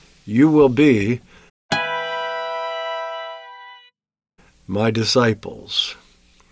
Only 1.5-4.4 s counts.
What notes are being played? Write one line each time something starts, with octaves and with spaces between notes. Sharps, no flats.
B4 E5 G5 G#5 B5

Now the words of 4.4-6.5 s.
my disciples.